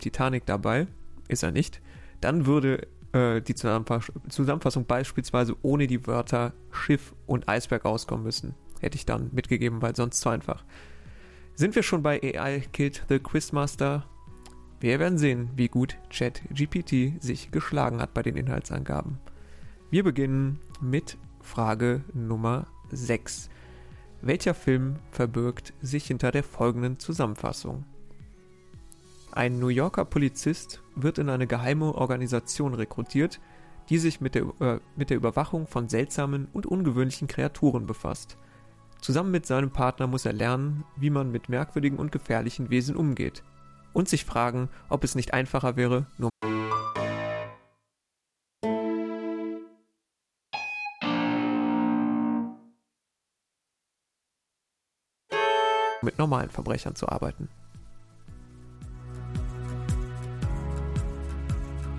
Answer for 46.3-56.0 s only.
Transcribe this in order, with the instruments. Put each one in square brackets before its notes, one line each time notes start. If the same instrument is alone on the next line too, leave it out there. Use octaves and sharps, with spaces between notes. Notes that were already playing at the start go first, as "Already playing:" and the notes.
[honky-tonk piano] A2
D6
A1
[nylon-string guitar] A3 [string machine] E4
[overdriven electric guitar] G#5
A#3 D4
[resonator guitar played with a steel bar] G#4 C#5 [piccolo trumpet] A4 [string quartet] E5 G6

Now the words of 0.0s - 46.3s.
Titanic dabei, ist er nicht, dann würde äh, die Zusammenfassung beispielsweise ohne die Wörter Schiff und Eisberg auskommen müssen. Hätte ich dann mitgegeben, weil sonst zu einfach. Sind wir schon bei AI Killed the Quizmaster? Wir werden sehen, wie gut ChatGPT sich geschlagen hat bei den Inhaltsangaben. Wir beginnen mit Frage Nummer 6. Welcher Film verbirgt sich hinter der folgenden Zusammenfassung? Ein New Yorker Polizist wird in eine geheime Organisation rekrutiert, die sich mit der, äh, mit der Überwachung von seltsamen und ungewöhnlichen Kreaturen befasst. Zusammen mit seinem Partner muss er lernen, wie man mit merkwürdigen und gefährlichen Wesen umgeht. Und sich fragen, ob es nicht einfacher wäre, nur